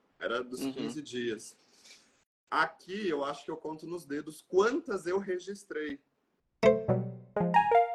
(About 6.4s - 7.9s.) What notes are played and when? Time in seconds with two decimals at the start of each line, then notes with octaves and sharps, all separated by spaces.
6.63 A3 C5
6.88 B2 F#3 G3
7.36 F3 G#3
7.54 G#5 A#5
7.71 A#4 F5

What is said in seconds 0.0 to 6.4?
era dos uhum. 15 dias. Aqui eu acho que eu conto nos dedos quantas eu registrei